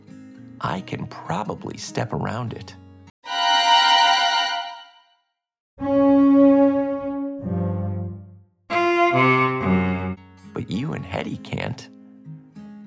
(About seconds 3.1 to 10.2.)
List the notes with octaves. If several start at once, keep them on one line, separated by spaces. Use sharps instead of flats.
F5 G5 A#5 B5 F#6
C#4
G2 F3
F4
C3
F#2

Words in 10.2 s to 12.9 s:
but you and Hettie can't.